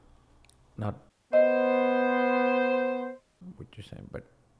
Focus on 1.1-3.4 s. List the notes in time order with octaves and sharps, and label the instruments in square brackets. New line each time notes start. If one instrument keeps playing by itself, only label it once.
[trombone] B3 [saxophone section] C5 [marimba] D#5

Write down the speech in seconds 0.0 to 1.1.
Not